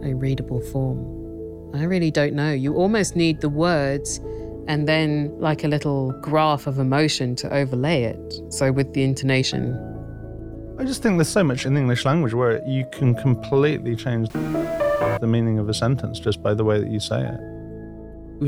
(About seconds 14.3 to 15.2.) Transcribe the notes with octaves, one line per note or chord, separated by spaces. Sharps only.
D#3
E4
D5
A1